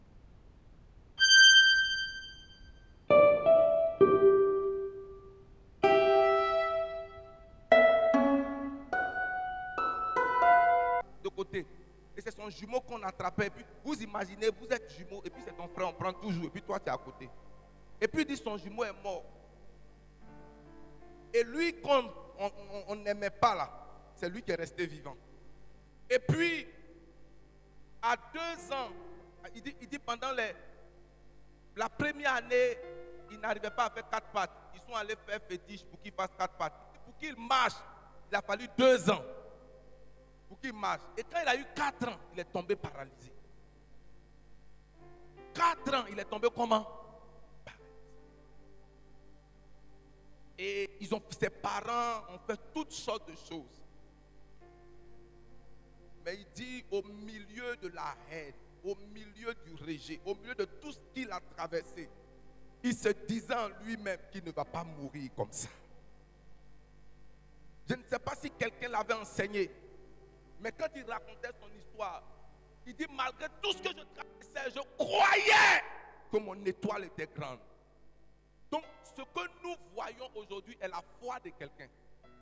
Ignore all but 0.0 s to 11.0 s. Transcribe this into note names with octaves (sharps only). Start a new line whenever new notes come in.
G6
D5
E5
G4
G4 E5
E5
C#4
F#5
E6
B4
F5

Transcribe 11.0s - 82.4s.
côté. Et c'est son jumeau qu'on attrapait. Et puis, vous imaginez, vous êtes jumeau, et puis c'est ton frère, on prend toujours, et puis toi, tu es à côté. Et puis, il dit, son jumeau est mort. Et lui, comme on n'aimait pas là, c'est lui qui est resté vivant. Et puis, à deux ans, il dit, il dit pendant les, la première année, il n'arrivait pas à faire quatre pattes. Ils sont allés faire fétiche pour qu'il fasse quatre pattes. Pour qu'il marche, il a fallu deux ans pour qu'il marche. Et quand il a eu quatre ans, il est tombé paralysé. Quatre ans, il est tombé comment? Et ils ont, ses parents ont fait toutes sortes de choses. Mais il dit au milieu de la haine, au milieu du rejet, au milieu de tout ce qu'il a traversé, il se disait en lui-même qu'il ne va pas mourir comme ça. Je ne sais pas si quelqu'un l'avait enseigné, mais quand il racontait son histoire, il dit malgré tout ce que je traversais, je croyais que mon étoile était grande. Donc ce que nous voyons aujourd'hui est la foi de quelqu'un.